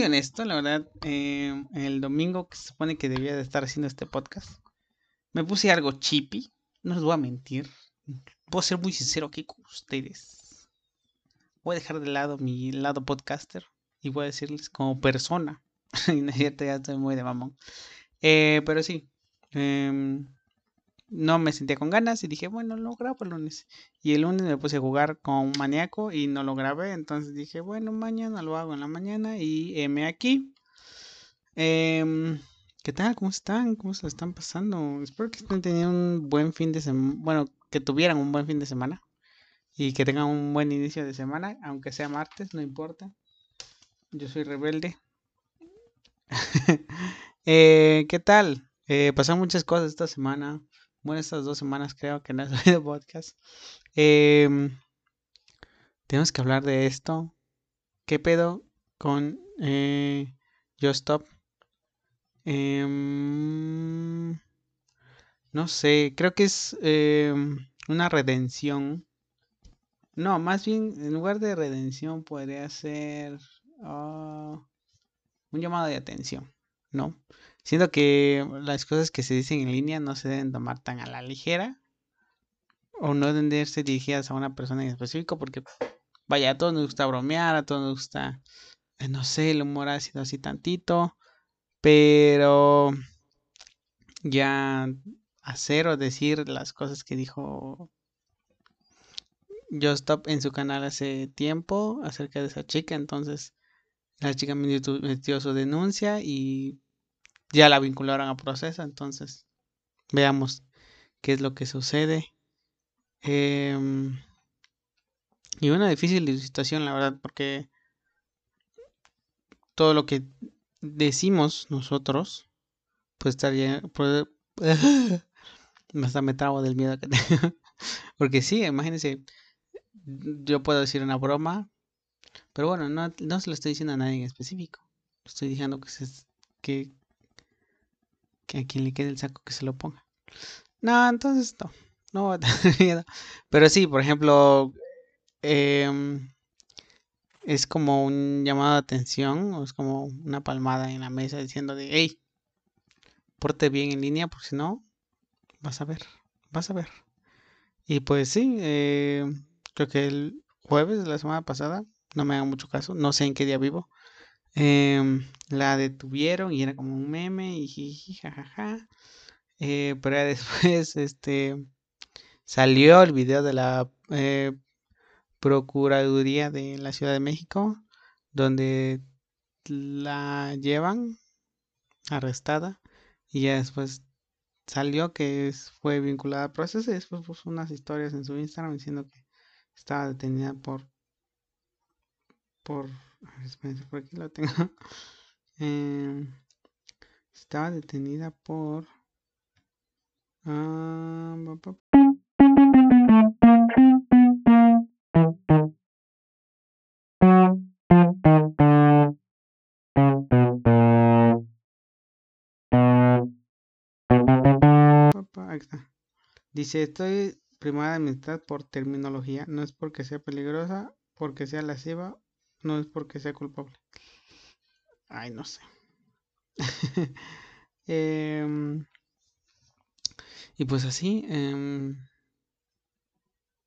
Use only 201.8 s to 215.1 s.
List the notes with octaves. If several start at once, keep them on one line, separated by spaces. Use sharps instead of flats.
C#4
C#4
C#4
C4
B3
A3
A#3
C4
B3
A#3
E3
D#3
F#3
F3
D#3
D3
C#3
B2
A#2
B2
B2
C3
C#3
D3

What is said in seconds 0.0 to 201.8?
honesto, la verdad, eh, el domingo que se supone que debía de estar haciendo este podcast, me puse algo chippy, no les voy a mentir, puedo ser muy sincero aquí con ustedes. Voy a dejar de lado mi lado podcaster y voy a decirles como persona. y no es cierto, ya estoy muy de mamón. Eh, pero sí, eh, no me sentía con ganas y dije, bueno, lo grabo el lunes. Y el lunes me puse a jugar con un maníaco y no lo grabé. Entonces dije, bueno, mañana lo hago en la mañana y M aquí. Em, ¿Qué tal? ¿Cómo están? ¿Cómo se están pasando? Espero que estén teniendo un buen fin de semana. Bueno, que tuvieran un buen fin de semana. Y que tengan un buen inicio de semana, aunque sea martes, no importa. Yo soy rebelde. eh, ¿Qué tal? Eh, pasaron muchas cosas esta semana bueno, estas dos semanas creo que no he subido podcast. Em, tenemos que hablar de esto. ¿Qué pedo con eh, Stop? Em, no sé, creo que es em, una redención. No, más bien, en lugar de redención podría ser ah, un llamado de atención, ¿no? Siento que las cosas que se dicen en línea no se deben tomar tan a la ligera o no deben ser dirigidas a una persona en específico porque, vaya, a todos nos gusta bromear, a todos nos gusta, eh, no sé, el humor ha sido así tantito, pero ya hacer o decir las cosas que dijo Just Stop en su canal hace tiempo acerca de esa chica, entonces la chica metió su denuncia y ya la vincularon a proceso, entonces veamos qué es lo que sucede. Em, y una difícil situación, la verdad, porque todo lo que decimos nosotros, pues estaría... Puede, hasta me trago del miedo que tengo. porque sí, imagínense, yo puedo decir una broma, pero bueno, no, no se lo estoy diciendo a nadie en específico. Estoy diciendo que, se, que que a quien le quede el saco que se lo ponga. No, entonces no, no voy a tener miedo. Pero sí, por ejemplo, em, es como un llamado de atención, o es como una palmada en la mesa diciendo de, hey, porte bien en línea, porque si no, vas a ver, vas a ver. Y pues sí, eh, creo que el jueves de la semana pasada, no me hagan mucho caso, no sé en qué día vivo, Em, la detuvieron y era como un meme y jiji, jajaja. Eh, pero después este, salió el video de la eh, Procuraduría de la Ciudad de México donde la llevan arrestada y ya después salió que fue vinculada al proceso y después puso unas historias en su Instagram diciendo que estaba detenida por por por aquí lo tengo. Em, estaba detenida por. Ah,